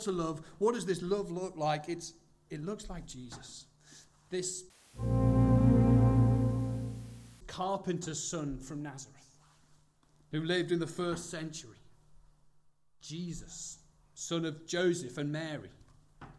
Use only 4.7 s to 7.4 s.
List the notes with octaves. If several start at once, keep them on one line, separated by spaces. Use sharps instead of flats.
A#1 B2 G#3 A#3 C4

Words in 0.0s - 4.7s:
to love, what does this love look like? It's, it looks like Jesus, this